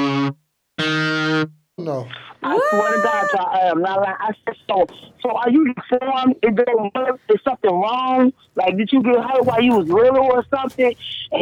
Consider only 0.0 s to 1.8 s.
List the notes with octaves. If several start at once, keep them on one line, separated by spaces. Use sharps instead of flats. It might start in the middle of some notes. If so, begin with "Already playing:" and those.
Already playing: C#3
D#3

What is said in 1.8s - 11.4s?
no. I swear to God, y'all, I am not lying. I said, so, so are you deformed? Is there is something wrong? Like, did you get hurt while you was little or something? And